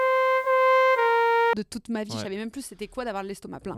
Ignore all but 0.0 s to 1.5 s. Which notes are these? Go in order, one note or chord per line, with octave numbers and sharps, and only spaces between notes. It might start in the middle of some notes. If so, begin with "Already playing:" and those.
Already playing: C5
C5
A#4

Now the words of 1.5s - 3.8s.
de toute ma vie. Ouais. Je savais même plus c'était quoi d'avoir l'estomac plein.